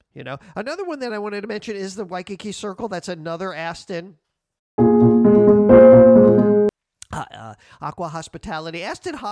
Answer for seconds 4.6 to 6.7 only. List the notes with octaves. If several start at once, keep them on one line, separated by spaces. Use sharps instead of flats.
A#2 G#4
A#2
G#3
G#3
A#2 C5
A#2
G#3
G#3